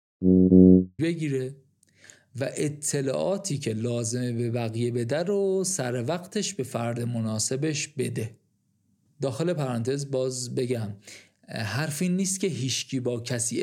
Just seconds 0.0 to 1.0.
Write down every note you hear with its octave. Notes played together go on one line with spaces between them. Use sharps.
F#2
F#2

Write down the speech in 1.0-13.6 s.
بگیره و اطلاعاتی که لازمه به بقیه بده رو سر وقتش به فرد مناسبش بده. داخل پرانتز باز بگم حرفی نیست که هیچکی با کسی